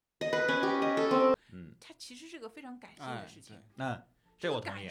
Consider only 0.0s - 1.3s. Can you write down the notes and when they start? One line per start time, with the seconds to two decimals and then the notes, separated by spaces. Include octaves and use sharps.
0.21 D#5
0.33 B4
0.48 C#4
0.63 G4
0.82 D#5
0.97 A4
1.11 C4